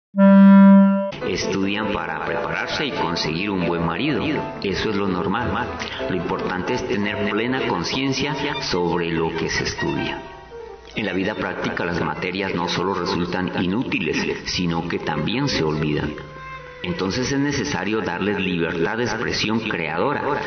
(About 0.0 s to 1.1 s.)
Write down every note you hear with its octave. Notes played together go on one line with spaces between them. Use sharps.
G3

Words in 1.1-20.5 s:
estudian para prepararse y conseguir un buen marido. Eso es lo normal. Lo importante es tener plena conciencia sobre lo que se estudia. En la vida práctica las materias no solo resultan inútiles, sino que también se olvidan. Entonces es necesario darles libertad de expresión creadora,